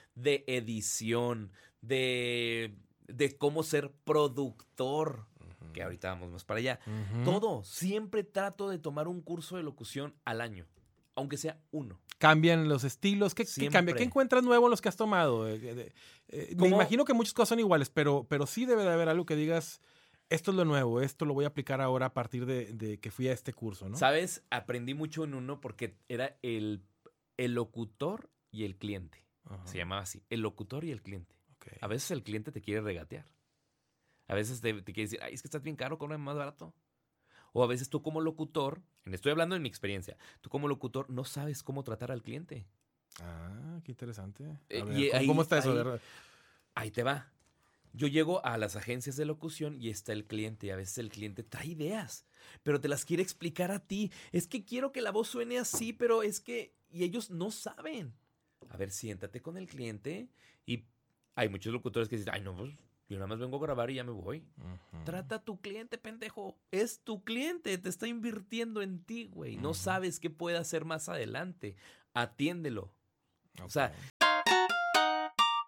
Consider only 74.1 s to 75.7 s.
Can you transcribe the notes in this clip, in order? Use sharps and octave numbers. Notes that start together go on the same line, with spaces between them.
D#4 C#5 F5 C6
F#4 A5 A#5
F5
D#4 F#5 D#6
A#5 D6